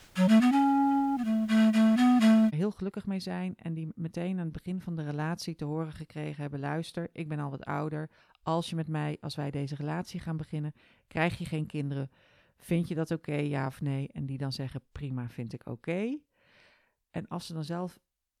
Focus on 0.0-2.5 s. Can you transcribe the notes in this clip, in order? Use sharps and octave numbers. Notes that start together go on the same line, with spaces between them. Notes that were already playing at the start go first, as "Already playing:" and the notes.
F#3
A3
B3
C#4
B3
A3
A3
A3
B3
A3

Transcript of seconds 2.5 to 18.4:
heel gelukkig mee zijn. En die meteen aan het begin van de relatie te horen gekregen hebben: luister, ik ben al wat ouder. Als je met mij, als wij deze relatie gaan beginnen, krijg je geen kinderen. Vind je dat oké, ja of nee? En die dan zeggen: prima, vind ik oké. En als ze dan zelf